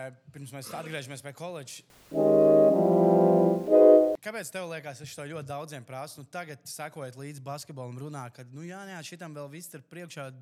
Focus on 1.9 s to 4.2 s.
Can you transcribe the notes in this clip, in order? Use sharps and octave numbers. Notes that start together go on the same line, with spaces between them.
D#3 G#3 C#4 G4 D#5
E3 F3 G3 B3 E4
D#4 F#4 G#4 B4 C5 D#5